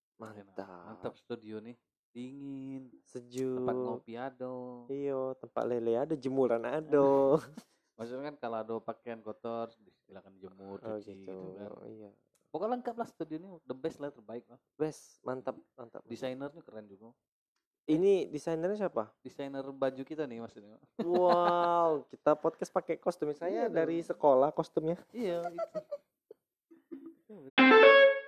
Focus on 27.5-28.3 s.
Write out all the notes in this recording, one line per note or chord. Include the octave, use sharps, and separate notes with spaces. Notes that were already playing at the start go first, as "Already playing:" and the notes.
C4
A4
C#5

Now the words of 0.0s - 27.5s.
Mantap. mantap studio nih. Dingin, Sejuk. tempat ngopi ada. Iya, tempat lele ada, jemuran ada. Maksudnya kan kalau ada pakaian kotor silakan dijemur, oh cuci gitu. gitu kan. Iya. Pokoknya lengkap lah studio ini, the best lah, terbaik lah. Best, mantap, mantap. Desainernya keren juga. Ini desainernya siapa? Desainer baju kita nih maksudnya. Wow, kita podcast pakai kostum saya Iya dari dong. sekolah kostumnya. iya, itu. Apa